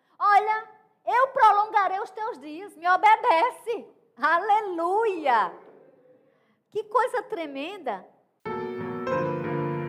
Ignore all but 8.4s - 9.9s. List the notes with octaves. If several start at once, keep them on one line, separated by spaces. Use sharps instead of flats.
B2 F#3 A#3 A4
B2 F#3 A#3
C5
G2 D3 F3 A#3 B4
G2 D3 F3 A#3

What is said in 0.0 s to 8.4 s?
olha, eu prolongarei os teus dias. Me obedece. Aleluia. Que coisa tremenda.